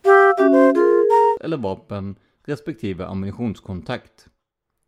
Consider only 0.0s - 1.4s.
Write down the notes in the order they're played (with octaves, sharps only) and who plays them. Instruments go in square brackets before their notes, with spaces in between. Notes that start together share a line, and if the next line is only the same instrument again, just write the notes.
[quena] G4 [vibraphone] F5 E6
[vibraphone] C#4 F#4 E5 [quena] G4
[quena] C5
[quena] F4 [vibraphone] G#4 A#4
[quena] A#5